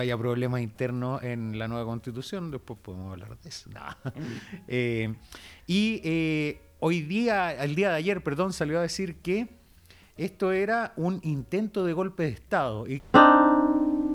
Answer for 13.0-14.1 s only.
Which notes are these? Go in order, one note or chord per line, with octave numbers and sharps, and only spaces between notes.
C4 D4 D#4